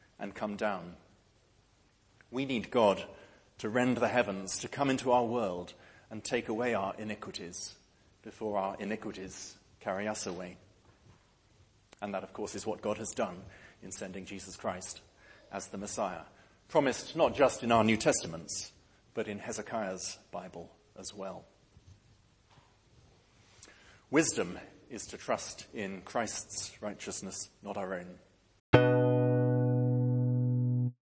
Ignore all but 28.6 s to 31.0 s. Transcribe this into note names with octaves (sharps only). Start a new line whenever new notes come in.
B2 D4 B4 D#5